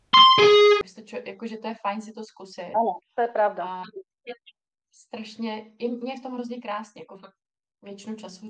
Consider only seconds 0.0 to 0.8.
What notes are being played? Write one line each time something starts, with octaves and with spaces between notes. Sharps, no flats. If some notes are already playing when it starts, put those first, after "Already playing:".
C6
G#4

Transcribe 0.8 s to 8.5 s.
byste, čo, jako, že to je fajn si to zkusit. Ano, to je pravda. A strašně, i mě je v tom hrozně krásně, jako fakt většinu času